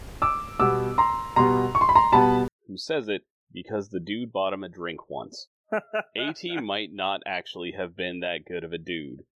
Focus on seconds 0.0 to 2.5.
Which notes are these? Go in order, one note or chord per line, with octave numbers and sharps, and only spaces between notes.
D6 E6
B2 G3 B3 D6 E6
A#5 C6
B2 G3 B3 A#5 C6
C#6
C6
B5
A#5 C6
B2 G3 B3 A5 B5